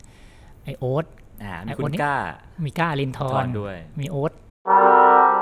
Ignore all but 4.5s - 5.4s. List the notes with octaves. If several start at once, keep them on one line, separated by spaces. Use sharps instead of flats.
G3 C4 F#4 A4 A#4